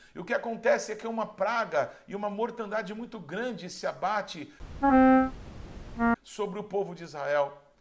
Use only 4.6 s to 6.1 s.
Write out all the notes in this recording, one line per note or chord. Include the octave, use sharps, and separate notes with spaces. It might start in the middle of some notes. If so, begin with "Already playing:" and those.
C#4
C4
A#3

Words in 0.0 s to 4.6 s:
E o que acontece é que uma praga e uma mortandade muito grande se abate